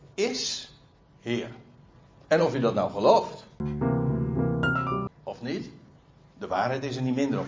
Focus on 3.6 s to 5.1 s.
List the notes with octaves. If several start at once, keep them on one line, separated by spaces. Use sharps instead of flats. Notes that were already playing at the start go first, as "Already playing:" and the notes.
Already playing: D2
C3 E3 A#3
D2
C3 E3 A#3
C3 F6
E6
G3 D6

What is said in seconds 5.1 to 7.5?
of niet, de waarheid is er niet minder op.